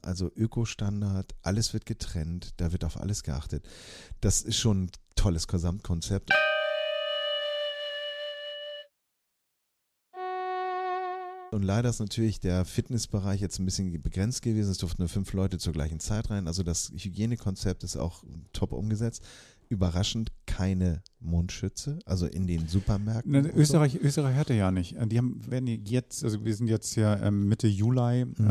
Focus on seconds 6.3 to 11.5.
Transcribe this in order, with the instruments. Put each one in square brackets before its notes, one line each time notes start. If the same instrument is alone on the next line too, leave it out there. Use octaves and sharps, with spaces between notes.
[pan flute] D5 [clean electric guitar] D#5 G5
[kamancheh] F#4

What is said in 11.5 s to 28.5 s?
Und leider ist natürlich der Fitnessbereich jetzt ein bisschen begrenzt gewesen. Es durften nur fünf Leute zur gleichen Zeit rein. Also das Hygienekonzept ist auch top umgesetzt. Überraschend keine Mundschütze, also in den Supermärkten? Na, Österreich, Österreich hatte ja nicht. Die haben, werden jetzt, also wir sind jetzt ja ähm, Mitte Juli, Mhm.